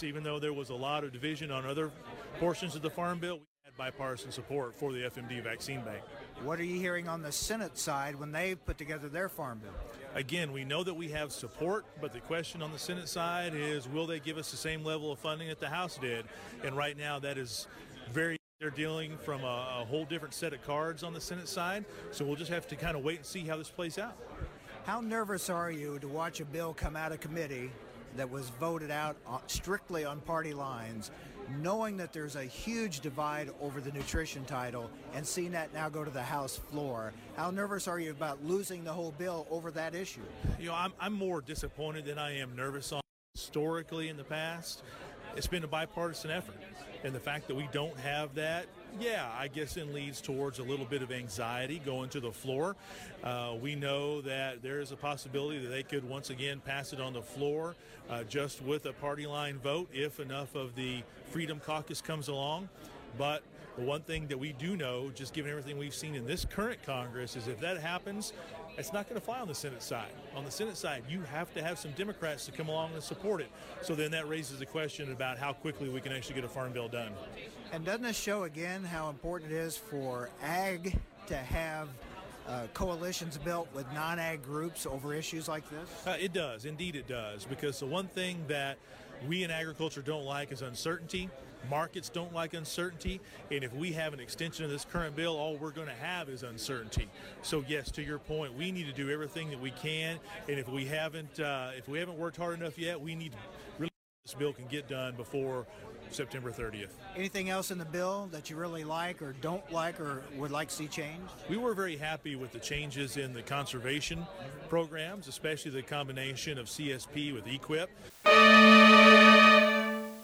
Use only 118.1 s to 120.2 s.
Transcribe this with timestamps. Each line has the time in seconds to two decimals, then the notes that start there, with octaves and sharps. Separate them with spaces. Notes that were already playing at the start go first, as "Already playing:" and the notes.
118.26 A3 D5 D#5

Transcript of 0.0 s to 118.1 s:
Even though there was a lot of division on other portions of the Farm Bill, bipartisan support for the FMD vaccine bank. What are you hearing on the Senate side when they put together their Farm Bill? Again, we know that we have support, but the question on the Senate side is will they give us the same level of funding that the House did? And right now, that is very they're dealing from a, a whole different set of cards on the Senate side, so we'll just have to kind of wait and see how this plays out. How nervous are you to watch a bill come out of committee that was voted out uh, strictly on party lines, knowing that there's a huge divide over the nutrition title and seeing that now go to the House floor? How nervous are you about losing the whole bill over that issue? You know, I'm, I'm more disappointed than I am nervous on historically in the past. It's been a bipartisan effort. And the fact that we don't have that, yeah, I guess it leads towards a little bit of anxiety going to the floor. Uh, we know that there is a possibility that they could once again pass it on the floor uh, just with a party line vote if enough of the Freedom Caucus comes along. But the one thing that we do know, just given everything we've seen in this current Congress, is if that happens, it's not going to fly on the Senate side. On the Senate side, you have to have some Democrats to come along and support it. So then that raises the question about how quickly we can actually get a farm bill done. And doesn't this show again how important it is for ag to have uh, coalitions built with non-ag groups over issues like this? Uh, it does, indeed, it does. Because the one thing that we in agriculture don't like is uncertainty. Markets don't like uncertainty, and if we have an extension of this current bill, all we're going to have is uncertainty. So yes, to your point, we need to do everything that we can, and if we haven't, uh, if we haven't worked hard enough yet, we need to really this bill can get done before September 30th. Anything else in the bill that you really like or don't like or would like to see changed? We were very happy with the changes in the conservation programs, especially the combination of CSP with EQIP.